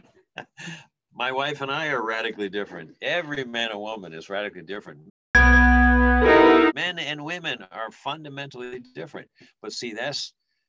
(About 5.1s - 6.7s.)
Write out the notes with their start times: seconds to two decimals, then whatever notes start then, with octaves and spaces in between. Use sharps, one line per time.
5.35 B1 B3 G#6
6.22 D#4 E4 G4 A4 A#4